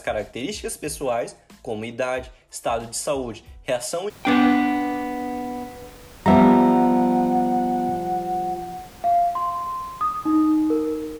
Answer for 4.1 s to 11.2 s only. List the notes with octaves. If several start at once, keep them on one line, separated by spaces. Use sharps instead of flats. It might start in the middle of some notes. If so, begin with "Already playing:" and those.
B3 D4 G5
F3 G3 B3 E5 F#5 A#5
F5
C6
D#6
D#4
A#4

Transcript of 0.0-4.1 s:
características pessoais, como idade, estado de saúde, reação